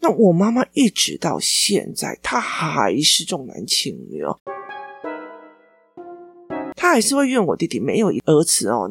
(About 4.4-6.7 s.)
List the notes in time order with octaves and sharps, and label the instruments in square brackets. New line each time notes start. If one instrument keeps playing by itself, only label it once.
[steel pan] G4 C#5
G#5
D#4 A#4 B4 E5
F4
C4 C#4 D#4 F#4 E5 G#5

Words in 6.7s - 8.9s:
她还是会怨我弟弟没有儿子哦。